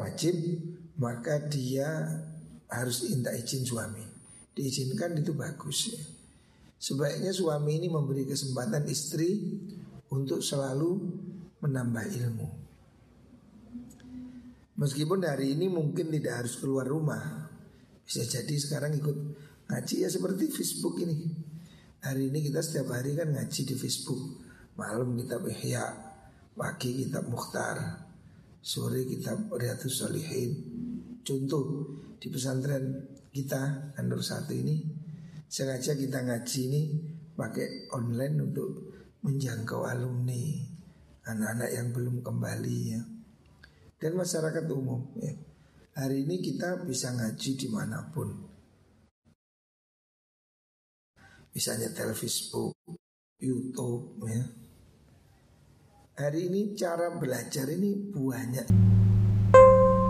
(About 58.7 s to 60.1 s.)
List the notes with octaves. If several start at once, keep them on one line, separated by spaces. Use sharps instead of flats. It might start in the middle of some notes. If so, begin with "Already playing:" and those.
Already playing: G#2 F#3
C5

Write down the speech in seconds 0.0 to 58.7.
wajib maka dia harus minta izin suami. Diizinkan itu bagus ya. Sebaiknya suami ini memberi kesempatan istri untuk selalu menambah ilmu. Meskipun hari ini mungkin tidak harus keluar rumah. Bisa jadi sekarang ikut ngaji ya seperti Facebook ini. Hari ini kita setiap hari kan ngaji di Facebook. Malam kita Ihya, pagi kita Mukhtar, sore kita Riyadus Solihin Contoh di pesantren kita Anur satu ini sengaja kita ngaji ini pakai online untuk menjangkau alumni anak-anak yang belum kembali ya. Dan masyarakat umum ya. Hari ini kita bisa ngaji di mana pun. Bisa nyetel Facebook, Youtube ya. Hari ini cara belajar ini banyak